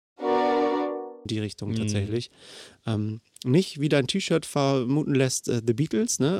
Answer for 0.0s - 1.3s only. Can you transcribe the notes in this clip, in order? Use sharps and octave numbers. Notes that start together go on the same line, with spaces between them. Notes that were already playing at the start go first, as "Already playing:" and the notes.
B3 D4 F#4 A#4 D5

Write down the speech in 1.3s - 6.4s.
die Richtung tatsächlich. Ähm, nicht, wie dein T-Shirt vermuten lässt, äh, The Beatles, ne?